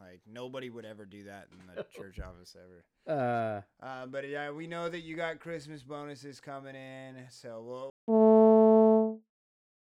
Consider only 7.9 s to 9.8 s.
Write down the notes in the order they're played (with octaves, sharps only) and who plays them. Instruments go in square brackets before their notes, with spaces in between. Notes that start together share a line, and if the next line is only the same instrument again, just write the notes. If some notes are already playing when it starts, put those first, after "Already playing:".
[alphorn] A3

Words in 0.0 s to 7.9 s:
Like nobody would ever do that in the church office ever. Uh, Uh, but yeah, we know that you got Christmas bonuses coming in, so we'll